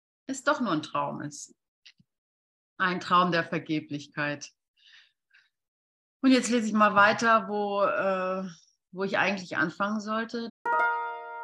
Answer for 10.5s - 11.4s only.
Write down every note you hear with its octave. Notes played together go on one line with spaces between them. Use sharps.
A#4
D#5
F5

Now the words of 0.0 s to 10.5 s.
es doch nur ein Traum ist. Ein Traum der Vergeblichkeit. Und jetzt lese ich mal weiter, wo, äh, wo ich eigentlich anfangen sollte.